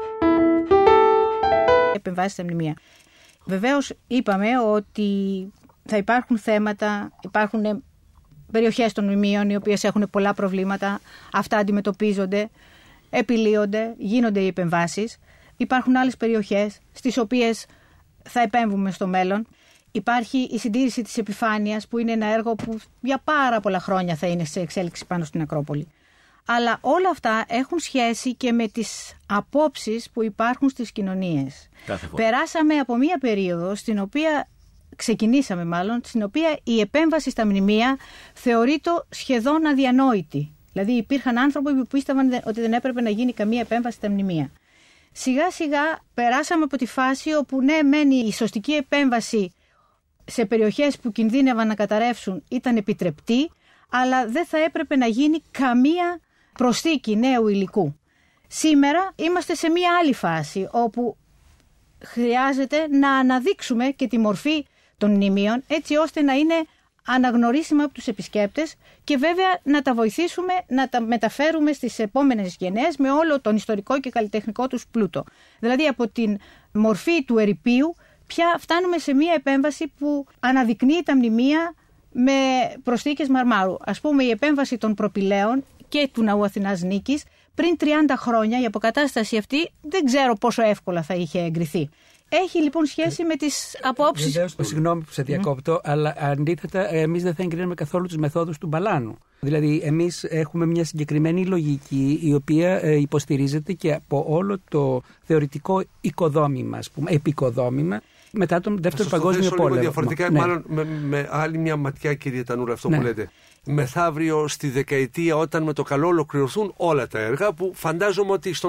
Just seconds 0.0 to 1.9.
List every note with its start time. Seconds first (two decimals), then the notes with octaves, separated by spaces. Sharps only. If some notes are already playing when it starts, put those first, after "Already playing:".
Already playing: A4
0.22 E4
0.37 E4
0.71 G4
0.87 A4
1.43 G5
1.52 E5
1.68 B4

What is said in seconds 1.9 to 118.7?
επεμβάσεις στα μνημεία. Βεβαίως, είπαμε ότι θα υπάρχουν θέματα, υπάρχουν περιοχές των μνημείων οι οποίες έχουν πολλά προβλήματα. Αυτά αντιμετωπίζονται, επιλύονται, γίνονται οι επεμβάσεις. Υπάρχουν άλλες περιοχές στις οποίες θα επέμβουμε στο μέλλον. Υπάρχει η συντήρηση της επιφάνειας που είναι ένα έργο που για πάρα πολλά χρόνια θα είναι σε εξέλιξη πάνω στην Ακρόπολη. Αλλά όλα αυτά έχουν σχέση και με τις απόψεις που υπάρχουν στις κοινωνίες. Περάσαμε από μία περίοδο στην οποία ξεκινήσαμε μάλλον, στην οποία η επέμβαση στα μνημεία θεωρείται σχεδόν αδιανόητη. Δηλαδή υπήρχαν άνθρωποι που πίστευαν ότι δεν έπρεπε να γίνει καμία επέμβαση στα μνημεία. Σιγά σιγά περάσαμε από τη φάση όπου ναι μένει η σωστική επέμβαση σε περιοχές που κινδύνευαν να καταρρεύσουν ήταν επιτρεπτή, αλλά δεν θα έπρεπε να γίνει καμία προσθήκη νέου υλικού. Σήμερα είμαστε σε μία άλλη φάση όπου χρειάζεται να αναδείξουμε και τη μορφή των μνημείων έτσι ώστε να είναι αναγνωρίσιμα από τους επισκέπτες και βέβαια να τα βοηθήσουμε να τα μεταφέρουμε στις επόμενες γενναίες με όλο τον ιστορικό και καλλιτεχνικό τους πλούτο. Δηλαδή από την μορφή του ερυπείου πια φτάνουμε σε μια επέμβαση που αναδεικνύει τα μνημεία με προσθήκες μαρμάρου. Ας πούμε η επέμβαση των προπηλαίων και του Ναού Αθηνάς Νίκης πριν 30 χρόνια η αποκατάσταση αυτή δεν ξέρω πόσο εύκολα θα είχε εγκριθεί. Έχει λοιπόν σχέση με τις απόψεις. Βεβαίως, συγγνώμη που σε διακόπτω, αλλά αντίθετα, εμείς δεν θα εγκρίνουμε καθόλου τι μεθόδους του μπαλάνου. Δηλαδή, εμείς έχουμε μια συγκεκριμένη λογική η οποία ε, υποστηρίζεται και από όλο το θεωρητικό οικοδόμημα, ας πούμε, επικοδόμημα, μετά τον Δεύτερο Παγκόσμιο Πόλεμο. Διαφορετικά, ναι. μάλλον με, με, άλλη μια ματιά, κύριε Τανούρα, αυτό ναι. που λέτε μεθαύριο στη δεκαετία όταν με το καλό ολοκληρωθούν όλα τα έργα που φαντάζομαι ότι στο